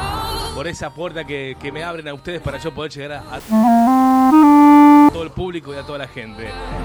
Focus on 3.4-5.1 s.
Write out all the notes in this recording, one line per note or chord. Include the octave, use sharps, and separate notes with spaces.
A3
B3
A#3
C4
D#4
D4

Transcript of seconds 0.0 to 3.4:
por esa puerta que, que me abren a ustedes para yo poder llegar a, a